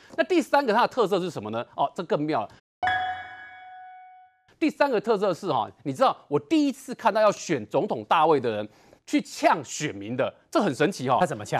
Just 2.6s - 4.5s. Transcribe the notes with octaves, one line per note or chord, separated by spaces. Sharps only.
F#5 G#6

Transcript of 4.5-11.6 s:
第三个特色是哈，你知道我第一次看到要选总统大位的人去呛选民的。这很神奇哈、哦，他怎么呛？